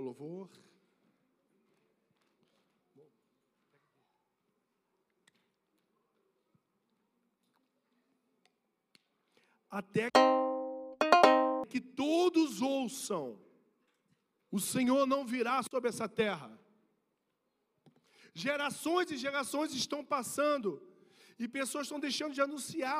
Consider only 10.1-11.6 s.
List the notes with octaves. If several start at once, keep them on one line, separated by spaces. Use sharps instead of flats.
C4 D#4
D#4
F4
C4 D#4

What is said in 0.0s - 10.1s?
louvor. Até